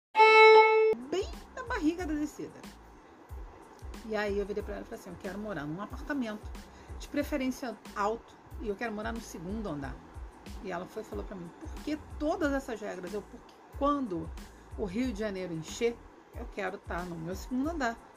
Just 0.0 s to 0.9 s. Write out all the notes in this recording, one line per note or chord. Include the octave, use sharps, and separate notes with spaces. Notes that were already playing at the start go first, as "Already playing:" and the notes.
A4